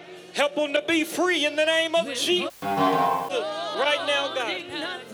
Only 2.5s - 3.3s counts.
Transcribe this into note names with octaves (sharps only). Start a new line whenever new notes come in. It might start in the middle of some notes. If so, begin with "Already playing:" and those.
G2
F#2
F2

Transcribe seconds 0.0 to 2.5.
Help them to be free in the name of Jesus.